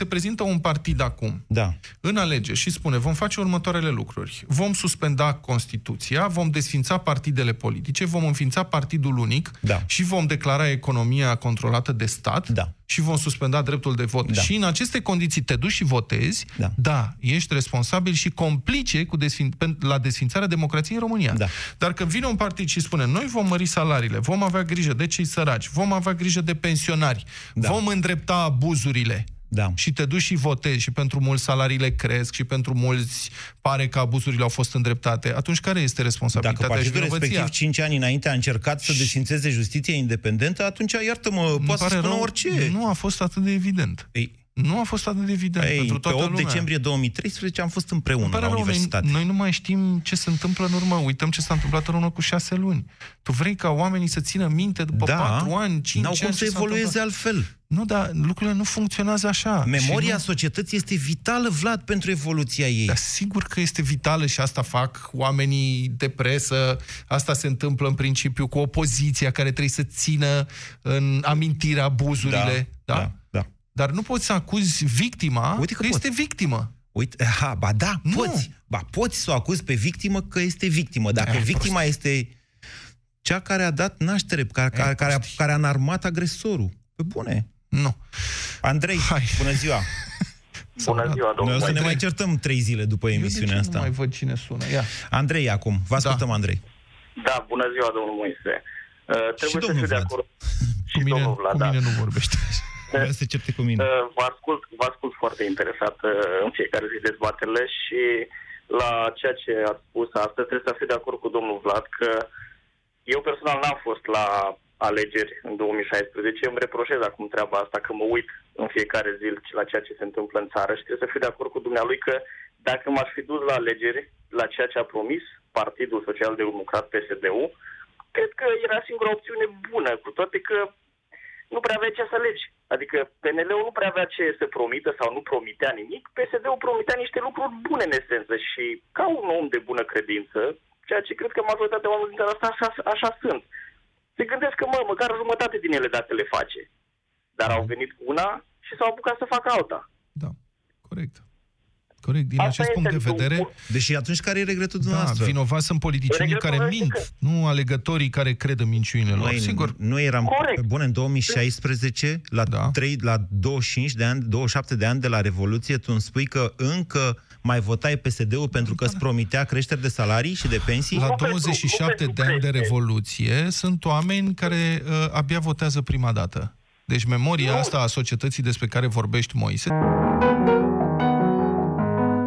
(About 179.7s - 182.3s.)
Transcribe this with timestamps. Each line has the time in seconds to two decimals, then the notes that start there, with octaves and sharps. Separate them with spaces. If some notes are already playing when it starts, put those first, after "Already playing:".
Already playing: D#3
179.81 E1
180.02 D#2
180.21 B3 B4
180.40 F#3
180.47 A#4
180.60 E2
180.80 D#3
181.00 B3 F#5
181.20 F#3
181.39 E2
181.58 D#3
181.79 G#2
181.97 B3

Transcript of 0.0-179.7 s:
prezintă un partid acum da. în alegeri și spune vom face următoarele lucruri. Vom suspenda Constituția, vom desfința partidele politice, vom înființa partidul unic da. și vom declara economia controlată de stat. Da și vom suspenda dreptul de vot. Da. Și în aceste condiții te duci și votezi, da, da ești responsabil și complice cu desfin... la desfințarea democrației în România. Da. Dar când vine un partid și spune noi vom mări salariile, vom avea grijă de cei săraci, vom avea grijă de pensionari, da. vom îndrepta abuzurile, da. și te duci și votezi și pentru mulți salariile cresc și pentru mulți pare că abuzurile au fost îndreptate, atunci care este responsabilitatea Dacă partidul și respectiv 5 ani înainte a încercat să desfințeze justiția independentă, atunci, iartă-mă, poate să spună rău, orice. Nu a fost atât de evident. Ei, nu a fost atât de evident Ei, pentru toată pe 8 lumea. decembrie 2013 am fost împreună la universitate. Noi, noi nu mai știm ce se întâmplă în urmă. Uităm ce s-a întâmplat în urmă cu șase luni. Tu vrei ca oamenii să țină minte după da, patru ani, cinci ani... N-au cum să evolueze altfel. Nu, dar lucrurile nu funcționează așa. Memoria nu... societății este vitală, Vlad, pentru evoluția ei. Dar sigur că este vitală și asta fac oamenii de presă. Asta se întâmplă în principiu cu opoziția care trebuie să țină în amintirea abuzurile. Da, da? da. Da. Dar nu poți să acuzi victima Uite că, că este victimă. Uite, ha, ba da, nu. poți. Ba, poți să o acuzi pe victimă că este victimă. Dacă Aia victima prost. este cea care a dat naștere, care, care, care, a, care a înarmat agresorul. Pe bune. Nu. Andrei, Hai. bună ziua! Bună ziua, domnule. Noi o să ne mai certăm trei zile după emisiunea Eu asta. nu mai văd cine sună. Ia. Andrei acum. Vă ascultăm, da. Andrei. Da, bună ziua, domnul Moise. Uh, trebuie și să fiu de acord. Și cu mine, domnul Vlad, cu mine da. nu vorbește. Vrea să certe cu mine. Uh, vă ascult, vă ascult foarte interesat uh, în fiecare zi dezbaterile și la ceea ce ați spus astăzi trebuie să fiu de acord cu domnul Vlad că eu personal n-am fost la alegeri în 2016. Îmi reproșez acum treaba asta că mă uit în fiecare zi la ceea ce se întâmplă în țară și trebuie să fiu de acord cu dumnealui că dacă m-aș fi dus la alegeri, la ceea ce a promis Partidul Social Democrat PSD-ul, cred că era singura opțiune bună, cu toate că nu prea avea ce să alegi. Adică PNL-ul nu prea avea ce să promită sau nu promitea nimic, PSD-ul promitea niște lucruri bune în esență și ca un om de bună credință, ceea ce cred că majoritatea oamenilor dintre asta așa, așa sunt, se gândesc că, mă, măcar jumătate din ele dacă le face. Dar au venit cu una și s-au apucat să facă alta. Da, corect. Corect, din Asta acest punct de vedere... Un... Deși atunci care e regretul da, dumneavoastră? Da, vinovați sunt politicienii care mint, că... nu alegătorii care cred în minciunile lor, Noi, sigur. Nu eram... Corect. Bun, în 2016, la, da. 3, la 25 de ani, 27 de ani de la Revoluție, tu îmi spui că încă mai votai PSD-ul pentru că îți promitea creșteri de salarii și de pensii? La 27 de ani de Revoluție sunt oameni care uh, abia votează prima dată. Deci memoria nu. asta a societății despre care vorbești, Moise,